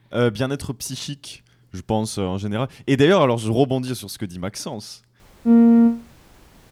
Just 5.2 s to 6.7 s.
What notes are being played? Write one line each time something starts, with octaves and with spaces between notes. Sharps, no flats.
A#3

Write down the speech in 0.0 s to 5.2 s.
Euh, Bien-être psychique, je pense, euh, en général. Et d'ailleurs, alors je rebondis sur ce que dit Maxence.